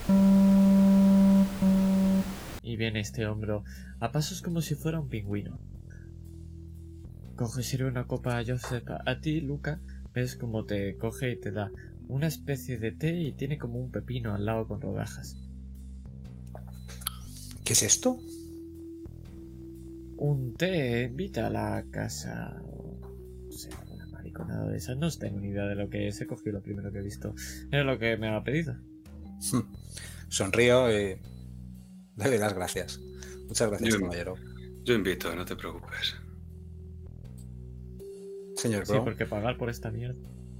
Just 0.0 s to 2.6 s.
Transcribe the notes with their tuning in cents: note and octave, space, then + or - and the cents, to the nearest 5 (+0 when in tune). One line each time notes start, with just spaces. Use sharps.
G3 -10
G3 -40